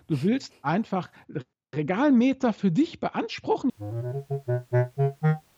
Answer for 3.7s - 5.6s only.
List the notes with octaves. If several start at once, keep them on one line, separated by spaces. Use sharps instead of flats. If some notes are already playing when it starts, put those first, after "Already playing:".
G#2
A#2
B2
C#3
C#3
B2
B2
C#3
D#3